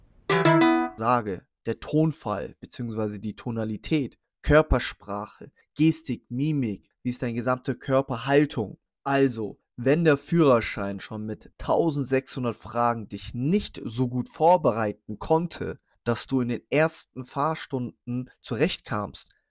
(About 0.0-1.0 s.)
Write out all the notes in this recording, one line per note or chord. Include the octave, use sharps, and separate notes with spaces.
E3 F#3 G4
D#3 E4
B3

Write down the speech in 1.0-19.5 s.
sage? Der Tonfall bzw. die Tonalität. Körpersprache, Gestik, Mimik, wie ist deine gesamte Körperhaltung? Also, wenn der Führerschein schon mit 1600 Fragen dich nicht so gut vorbereiten konnte, dass du in den ersten Fahrstunden zurechtkamst,